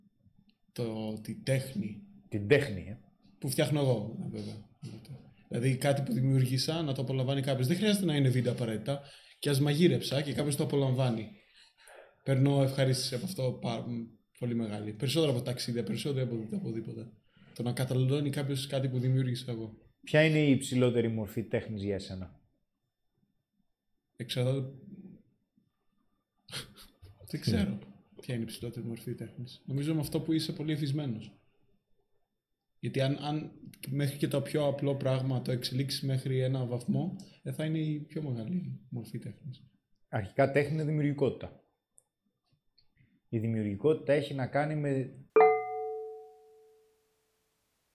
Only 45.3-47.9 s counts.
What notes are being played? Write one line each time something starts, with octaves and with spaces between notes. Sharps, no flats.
A4 F#5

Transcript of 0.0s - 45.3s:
το, τη τέχνη Την τέχνη, ε. που φτιάχνω εγώ, βέβαια. Δηλαδή κάτι που δημιούργησα να το απολαμβάνει κάποιος. Δεν χρειάζεται να είναι βίντεο απαραίτητα. Και ας μαγείρεψα και κάποιος το απολαμβάνει. Παίρνω ευχαρίστηση από αυτό πάρα πολύ μεγάλη. Περισσότερο από ταξίδια, περισσότερο από οπουδήποτε. Το να καταλαβαίνει κάποιος κάτι που δημιούργησα εγώ. Ποια είναι η υψηλότερη μορφή τέχνης για εσένα; Εξαρτάται. Δεν ξέρω ποια είναι η ψηλότερη μορφή τέχνης. Νομίζω με αυτό που είσαι πολύ ευθυσμένο. Γιατί αν, αν μέχρι και το πιο απλό πράγμα το εξελίξεις μέχρι ένα βαθμό, ε, θα είναι η πιο μεγάλη μορφή τέχνης. Αρχικά τέχνη είναι δημιουργικότητα. Η δημιουργικότητα έχει να κάνει με